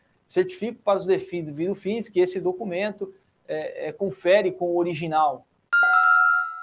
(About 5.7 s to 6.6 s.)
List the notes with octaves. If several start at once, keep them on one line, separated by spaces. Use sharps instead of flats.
F6
F#5
E6
F6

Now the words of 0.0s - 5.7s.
Certifico para os devidos fins que esse documento confere com o original